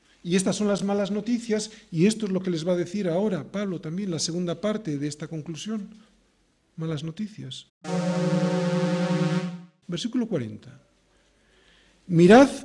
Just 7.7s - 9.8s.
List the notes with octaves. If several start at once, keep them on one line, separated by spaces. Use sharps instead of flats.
D#3 F3 F#3